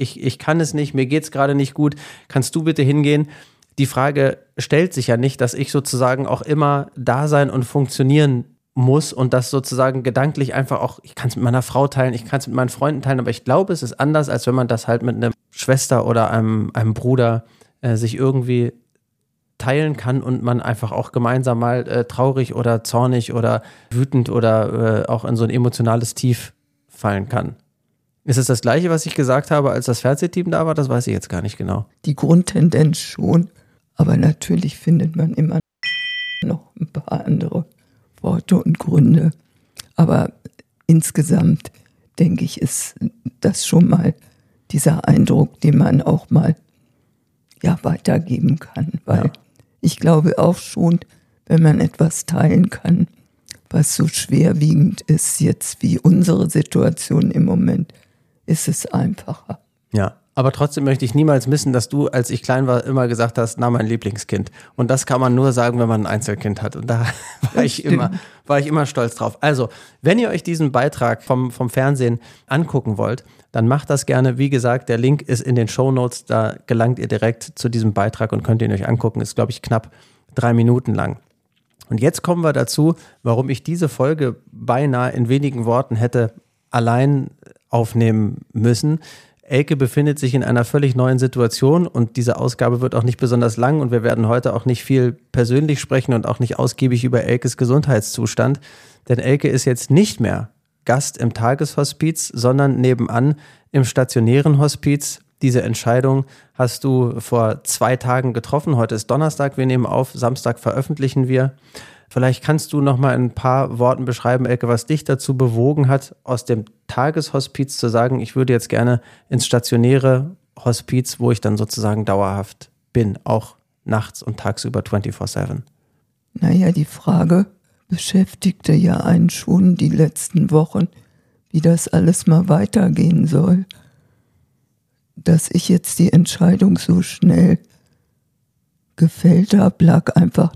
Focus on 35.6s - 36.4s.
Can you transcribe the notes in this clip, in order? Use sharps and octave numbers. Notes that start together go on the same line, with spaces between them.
B6 D#7 G7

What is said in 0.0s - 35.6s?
ich, ich kann es nicht, mir geht's gerade nicht gut, kannst du bitte hingehen? Die Frage stellt sich ja nicht, dass ich sozusagen auch immer da sein und funktionieren muss und das sozusagen gedanklich einfach auch, ich kann es mit meiner Frau teilen, ich kann es mit meinen Freunden teilen, aber ich glaube, es ist anders, als wenn man das halt mit einer Schwester oder einem, einem Bruder äh, sich irgendwie teilen kann und man einfach auch gemeinsam mal äh, traurig oder zornig oder wütend oder äh, auch in so ein emotionales Tief fallen kann. Ist es das gleiche, was ich gesagt habe, als das Fernsehteam da war? Das weiß ich jetzt gar nicht genau. Die Grundtendenz schon, aber natürlich findet man immer